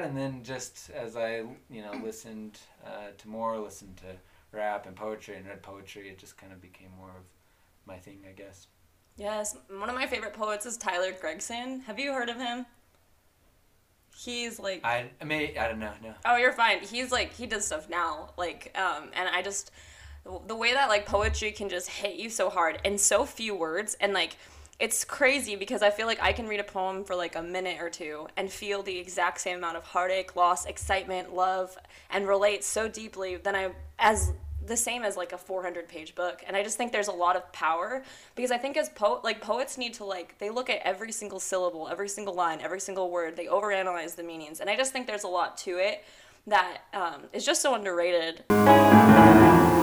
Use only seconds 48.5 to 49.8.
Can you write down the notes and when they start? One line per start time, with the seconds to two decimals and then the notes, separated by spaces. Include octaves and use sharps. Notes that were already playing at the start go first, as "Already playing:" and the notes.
Already playing: G#2 G#3
48.66 C#4 E4 G#4
48.91 A2 A3 A#3
49.08 D#2 D#3
49.16 C#4 E4 G#4
49.25 E2 E3
49.41 F2 F3 A#3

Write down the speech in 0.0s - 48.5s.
And then just as I, you know, listened uh, to more, listened to rap and poetry and read poetry, it just kind of became more of my thing, I guess. Yes, one of my favorite poets is Tyler Gregson. Have you heard of him? He's like I, I may, I don't know, no. Oh, you're fine. He's like he does stuff now, like um, and I just the way that like poetry can just hit you so hard in so few words, and like it's crazy because I feel like I can read a poem for like a minute or two and feel the exact same amount of heartache, loss, excitement, love, and relate so deeply than I as the same as like a 400 page book. And i just think there's a lot of power because i think as poet like poets need to like they look at every single syllable every single line every single word. They overanalyze the meanings. And i just think there's a lot to it that um, is just so underrated.